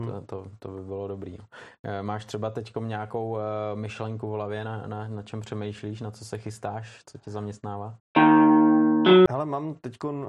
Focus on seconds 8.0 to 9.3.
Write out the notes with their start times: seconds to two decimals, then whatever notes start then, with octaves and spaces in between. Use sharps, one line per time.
8.16 D#2 D#3
9.06 F#3